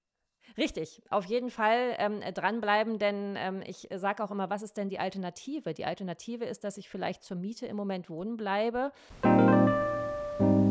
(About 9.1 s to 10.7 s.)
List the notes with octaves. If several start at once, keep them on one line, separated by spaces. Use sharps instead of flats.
A#2 G3 C4 D#4 C5
A#4
C5
D5
D5
G#2 G3 C4 D#4